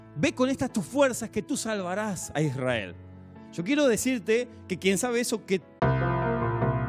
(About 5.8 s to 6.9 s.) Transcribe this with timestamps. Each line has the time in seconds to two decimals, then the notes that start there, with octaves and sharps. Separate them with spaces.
5.82 C2
6.01 F3
6.22 A#3
6.42 A#2
6.62 C2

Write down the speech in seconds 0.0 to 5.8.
ve con estas tus fuerzas que tú salvarás a Israel. Yo quiero decirte que quien sabe eso, que